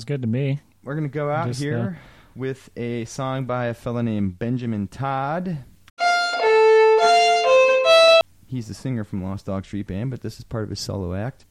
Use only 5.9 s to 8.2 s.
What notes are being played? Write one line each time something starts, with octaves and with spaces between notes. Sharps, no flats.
F5
A4
F5
C5
E5